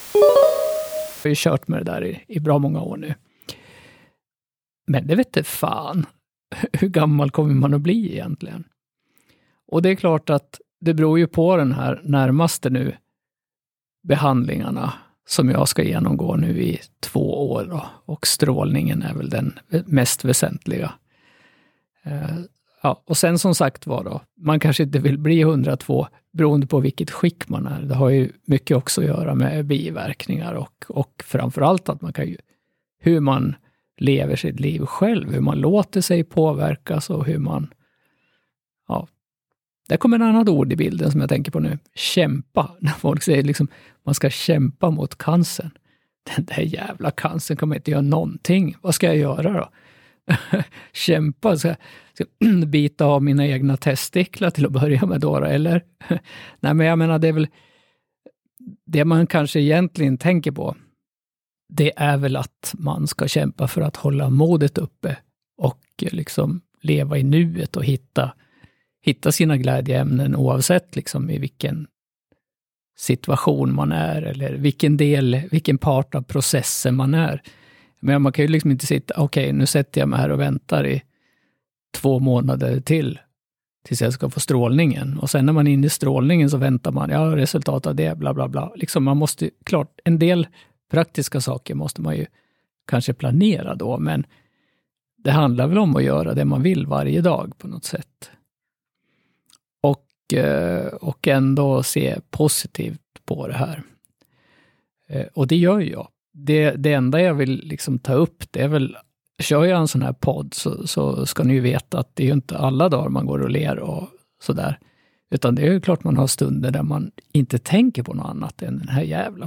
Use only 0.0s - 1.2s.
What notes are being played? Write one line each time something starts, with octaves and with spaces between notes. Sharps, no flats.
G#4
D5
B4
C#5
D#5